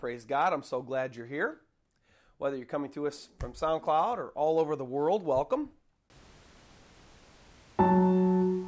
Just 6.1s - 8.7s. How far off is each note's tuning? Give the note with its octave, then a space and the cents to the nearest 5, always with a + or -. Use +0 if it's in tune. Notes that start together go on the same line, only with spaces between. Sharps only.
F#3 +0 A5 +0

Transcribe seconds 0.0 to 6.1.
Praise God. I'm so glad you're here. Whether you're coming to us from SoundCloud or all over the world, welcome.